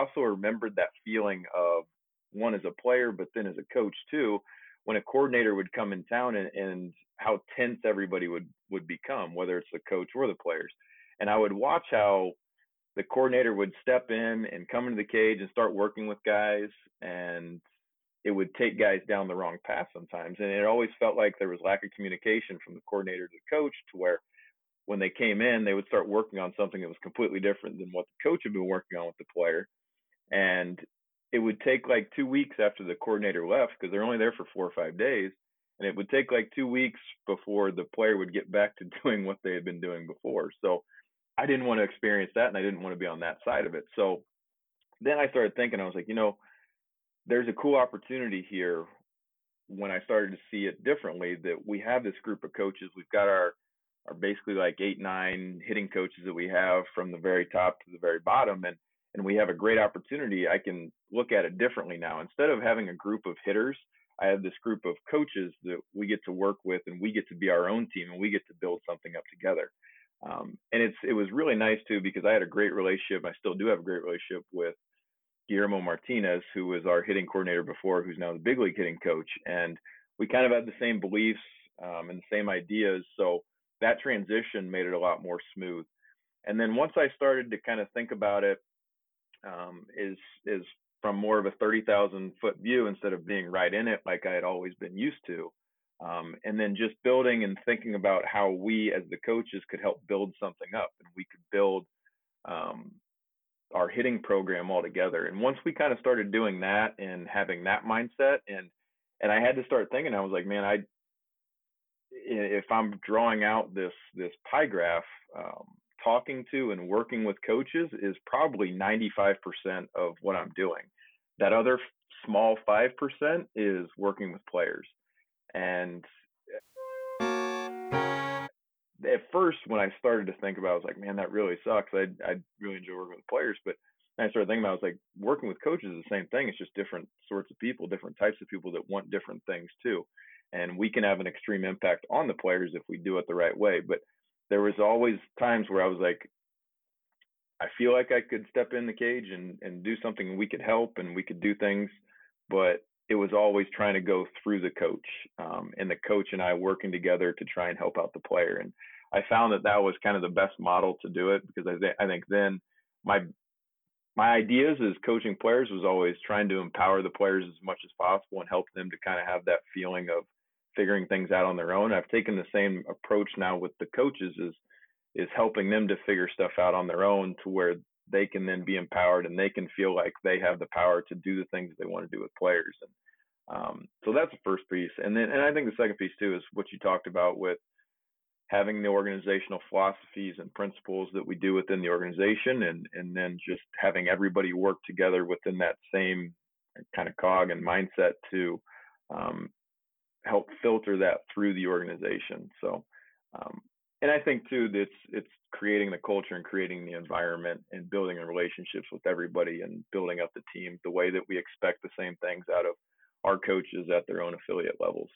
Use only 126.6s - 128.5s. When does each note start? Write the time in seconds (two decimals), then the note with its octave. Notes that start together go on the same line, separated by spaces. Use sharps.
126.76 C5
127.20 A#3 F#4 C#5 A5 D6
127.92 C#3 C#4 A#4 C#5 G5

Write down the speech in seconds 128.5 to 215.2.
eh, at first, when I started to think about, it, I was like, man, that really sucks. I I really enjoy working with players, but I started thinking about, it, I was like, working with coaches is the same thing. It's just different sorts of people, different types of people that want different things too. And we can have an extreme impact on the players if we do it the right way. But there was always times where I was like, I feel like I could step in the cage and and do something and we could help and we could do things, but it was always trying to go through the coach um, and the coach and I working together to try and help out the player. And I found that that was kind of the best model to do it because I, th- I think then my my ideas as coaching players was always trying to empower the players as much as possible and help them to kind of have that feeling of figuring things out on their own. I've taken the same approach now with the coaches is is helping them to figure stuff out on their own to where they can then be empowered and they can feel like they have the power to do the things they want to do with players. And um, so that's the first piece. And then, and I think the second piece too is what you talked about with having the organizational philosophies and principles that we do within the organization and, and then just having everybody work together within that same kind of cog and mindset to um, help filter that through the organization. So, um, and I think too that it's it's creating the culture and creating the environment and building the relationships with everybody and building up the team the way that we expect the same things out of our coaches at their own affiliate levels